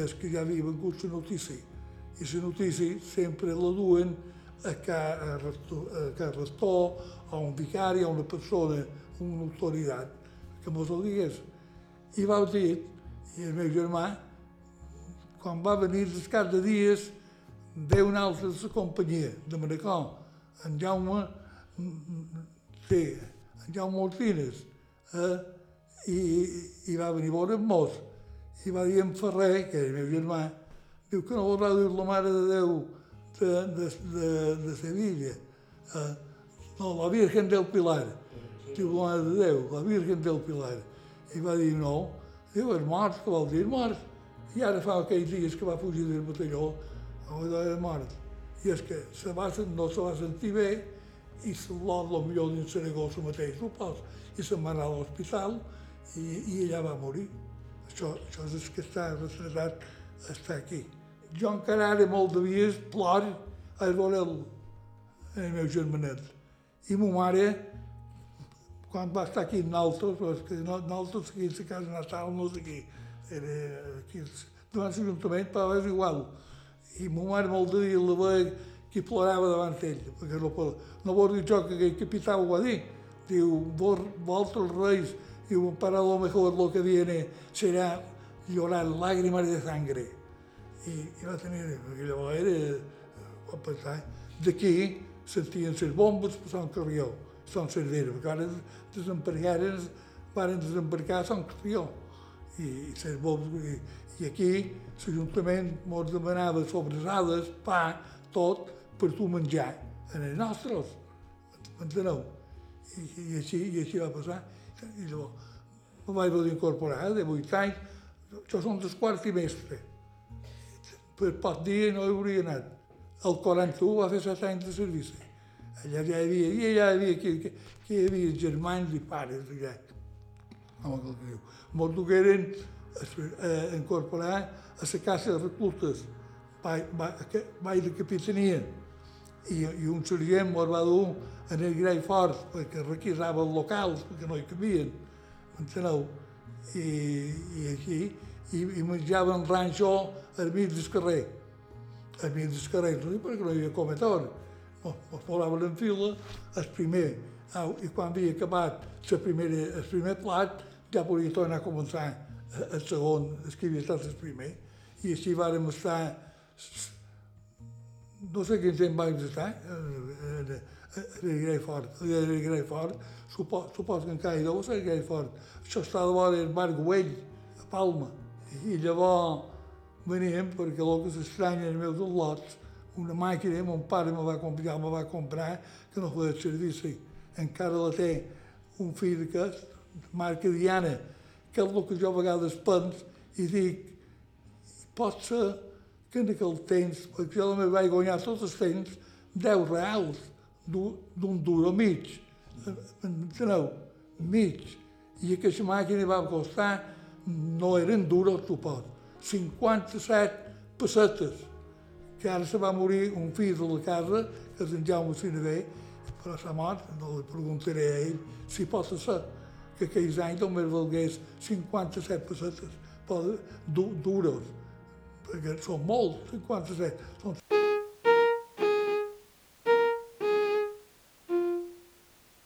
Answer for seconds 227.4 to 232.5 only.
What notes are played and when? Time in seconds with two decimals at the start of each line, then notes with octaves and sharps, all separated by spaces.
227.51 G#4
228.05 A#4
228.59 G#4
229.67 A#4
230.22 G#4
231.29 F4